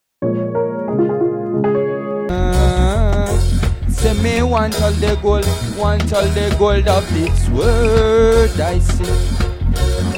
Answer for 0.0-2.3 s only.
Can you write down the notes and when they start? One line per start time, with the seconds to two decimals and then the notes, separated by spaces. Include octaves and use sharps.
0.22 A#2 F3 G#3 C#5
0.55 A#4
0.88 C#3 G#3 G#4
0.98 F4
1.09 G#4
1.21 F4
1.53 C#3 G#3
1.64 G#4
1.75 C#5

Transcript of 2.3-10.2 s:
Want all the gold, want all the gold of this world I see.